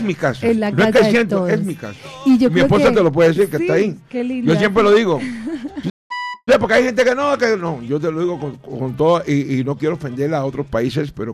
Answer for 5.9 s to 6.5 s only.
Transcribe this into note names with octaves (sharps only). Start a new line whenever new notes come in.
B5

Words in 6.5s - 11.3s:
sabes? Porque hay gente que no, que no. Yo te lo digo con, con todo y, y, no quiero ofender a otros países, pero